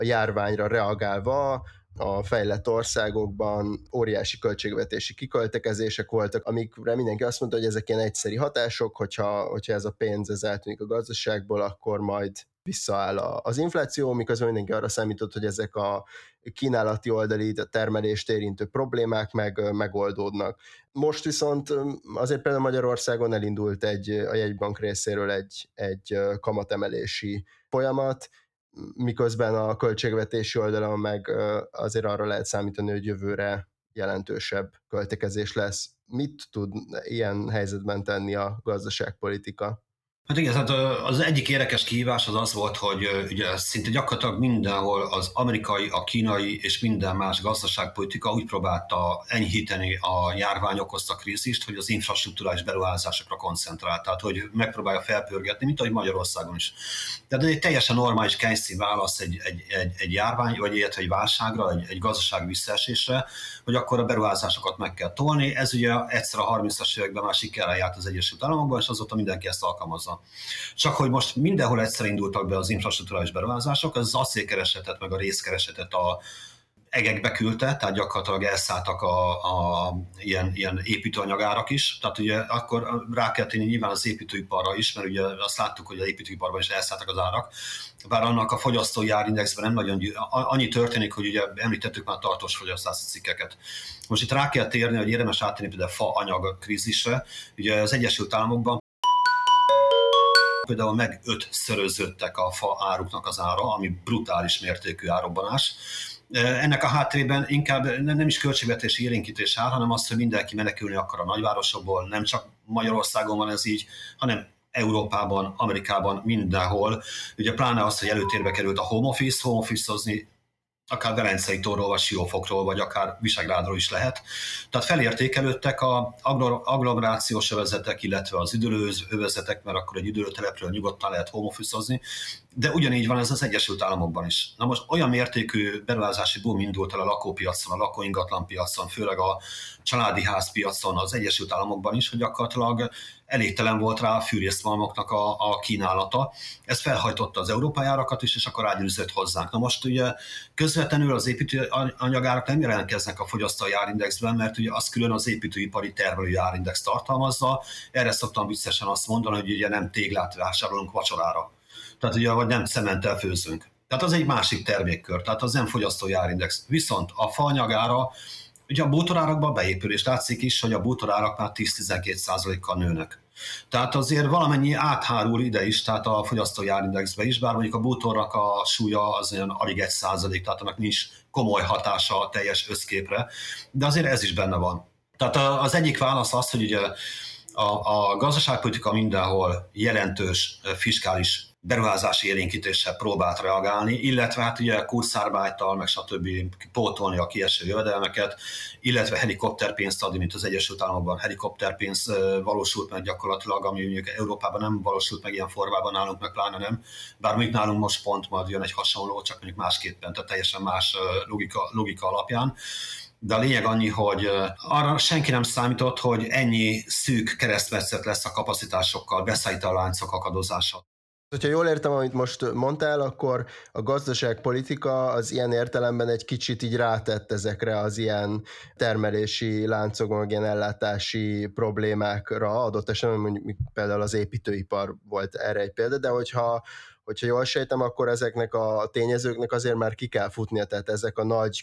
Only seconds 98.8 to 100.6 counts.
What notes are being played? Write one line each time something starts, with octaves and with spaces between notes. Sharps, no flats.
B5
F#6
B5
C#5
A#4
C#6
F#6